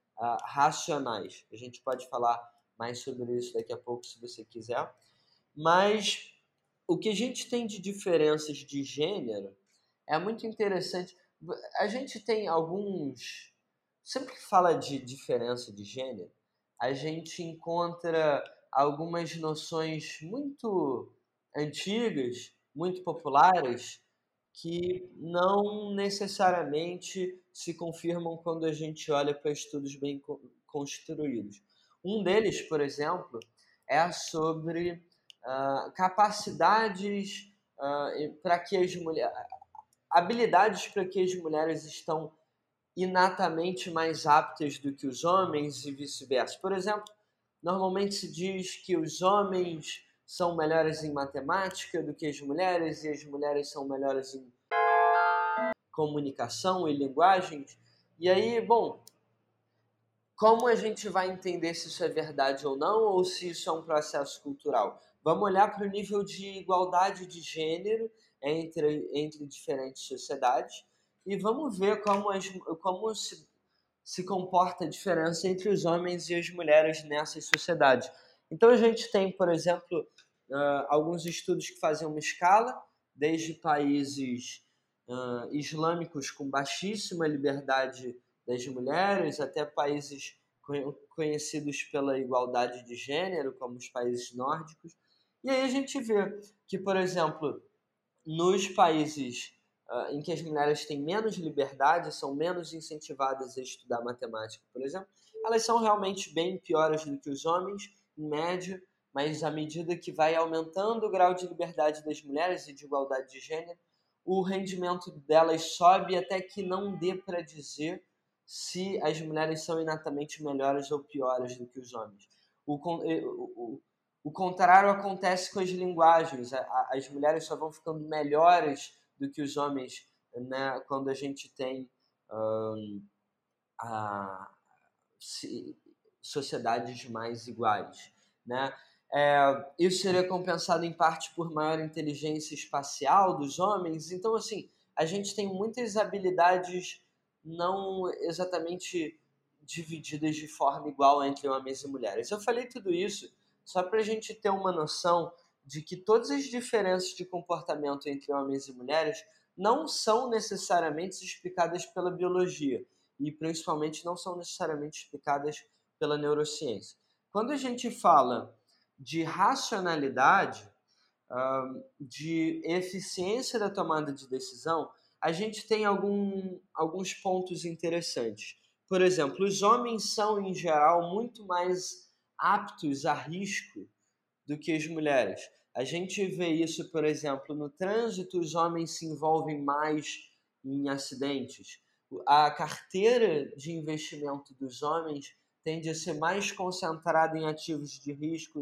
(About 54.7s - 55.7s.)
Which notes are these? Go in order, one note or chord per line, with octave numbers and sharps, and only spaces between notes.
A4 B4 F5 G#5 C6 G#6
A5 D6
A5 D#6 F6 G6
A#3 B3 E5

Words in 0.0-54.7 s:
uh, racionais. A gente pode falar mais sobre isso daqui a pouco, se você quiser. Mas o que a gente tem de diferenças de gênero é muito interessante. A gente tem alguns. Sempre que fala de diferença de gênero, a gente encontra algumas noções muito antigas, muito populares, que não necessariamente se confirmam quando a gente olha para estudos bem construídos. Um deles, por exemplo, é sobre uh, capacidades uh, para que as mulheres habilidades para que as mulheres estão inatamente mais aptas do que os homens e vice-versa. Por exemplo, normalmente se diz que os homens são melhores em matemática do que as mulheres e as mulheres são melhores em